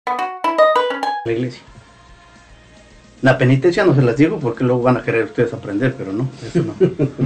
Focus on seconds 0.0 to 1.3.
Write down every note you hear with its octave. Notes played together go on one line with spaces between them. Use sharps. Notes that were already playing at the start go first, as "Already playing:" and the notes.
B3
F#4
E4
D#5
B4
C#4
G#5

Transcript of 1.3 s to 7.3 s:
la iglesia. La penitencia no se las digo porque luego van a querer ustedes aprender, pero no, eso no.